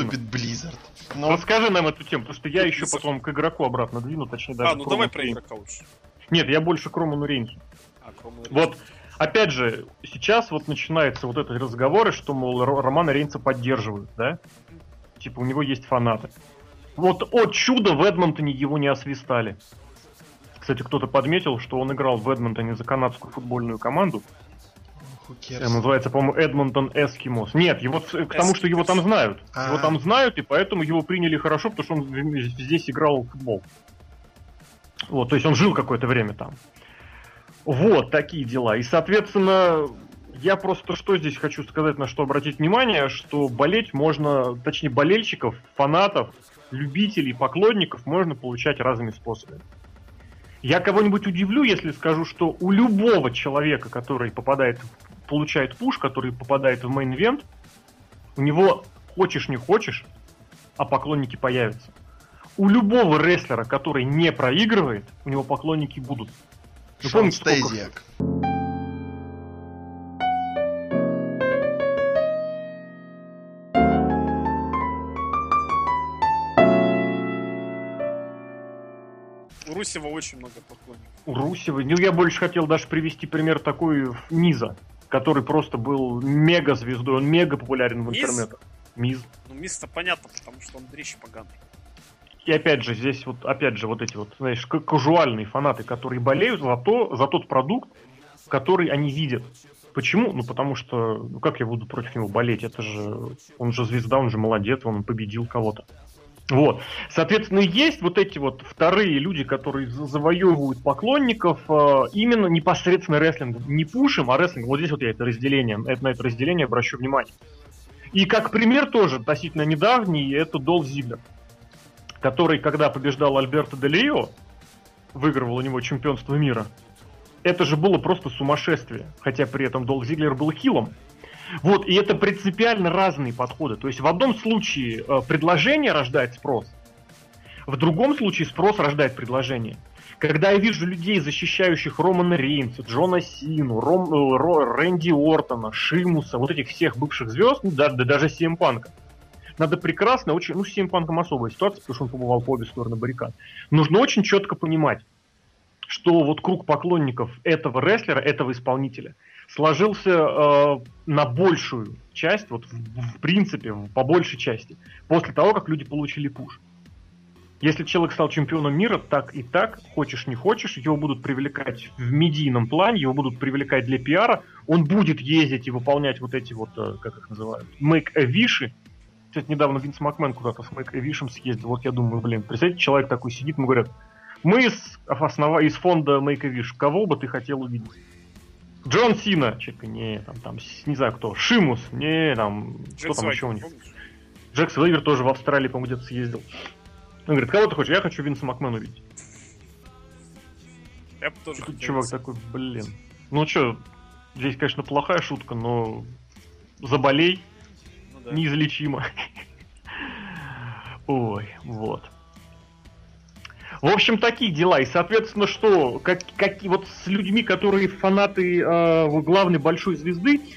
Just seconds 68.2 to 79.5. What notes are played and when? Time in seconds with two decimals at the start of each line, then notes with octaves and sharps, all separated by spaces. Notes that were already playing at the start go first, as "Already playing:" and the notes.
Already playing: F2 C#3 F3 A3
68.43 G5
70.20 F#5
70.56 D5
70.91 C3 F3 A#3 D#4 C#5
71.41 C5
71.51 C#5
71.62 D5
71.80 C#5
71.97 C#5
72.15 D#5
73.75 D#2 D#3 F#3 A3 C4 F5
73.92 F#5
74.10 G#5
74.27 G#5
74.45 A5
74.73 C6
74.81 B5
75.16 C#6
75.33 D6
75.52 D6
75.69 C#6
75.87 B5
76.22 A5
76.57 B2 F#3 A3 C#4 F4 E5
77.99 D5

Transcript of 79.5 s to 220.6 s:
У Русева очень много поклонников. у Русева. Ну, я больше хотел даже привести пример такой Миза, который просто был мега звездой, он мега популярен в интернете. Миз. Ну, мисс-то понятно, потому что он дрищ поганый. И опять же, здесь вот, опять же, вот эти вот, знаешь, к- казуальные фанаты, которые болеют за, то, за тот продукт, который они видят. Почему? Ну, потому что, ну, как я буду против него болеть? Это же, он же звезда, он же молодец, он победил кого-то. Вот. Соответственно, есть вот эти вот вторые люди, которые за- завоевывают поклонников э, именно непосредственно рестлингом. Не пушем, а рестлингом. Вот здесь вот я это разделение, это, на это разделение обращу внимание. И как пример тоже относительно недавний, это Дол Зиглер который, когда побеждал Альберто Де Лио, выигрывал у него чемпионство мира, это же было просто сумасшествие. Хотя при этом Долг Зиглер был хилом. Вот, и это принципиально разные подходы. То есть в одном случае э, предложение рождает спрос, в другом случае спрос рождает предложение. Когда я вижу людей, защищающих Романа Рейнса, Джона Сину, Ром, э, Ро- Рэнди Ортона, Шимуса, вот этих всех бывших звезд, ну, да, да даже CM Панка, надо прекрасно, очень, ну, с CM Панком особая ситуация, потому что он побывал по обе стороны баррикад. Нужно очень четко понимать, что вот круг поклонников этого рестлера, этого исполнителя, сложился э, на большую часть, вот в, в принципе, по большей части, после того, как люди получили пуш. Если человек стал чемпионом мира, так и так, хочешь не хочешь, его будут привлекать в медийном плане, его будут привлекать для пиара, он будет ездить и выполнять вот эти вот, э, как их называют, make-a-виши. Кстати, недавно Винс Макмен куда-то с make-a-вишем съездил, вот я думаю, блин, представьте, человек такой сидит, ему говорят, мы из, основа... из фонда Make-A-Wish, кого бы ты хотел увидеть? Джон Сина, человек, не, там, там, не знаю кто, Шимус, не, там, кто Джек там еще у них? помнишь? Джек Свейвер тоже в Австралии, по-моему, где-то съездил. Он говорит, кого ты хочешь? Я хочу Винса Макмена увидеть. Я бы тоже Тут чувак такой, блин. Ну что, здесь, конечно, плохая шутка, но заболей, да. неизлечимо. Ой, вот. В общем, такие дела. И, соответственно, что, как, как, вот с людьми, которые фанаты э, главной большой звезды,